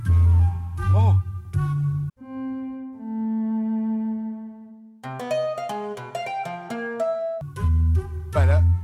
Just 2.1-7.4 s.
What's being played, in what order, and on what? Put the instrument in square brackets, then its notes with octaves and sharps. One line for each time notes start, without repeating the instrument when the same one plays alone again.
[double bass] C4
A3
[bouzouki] C3
B3
D#5
F5
G#3
B2
F5
G5
F3
A#3
E5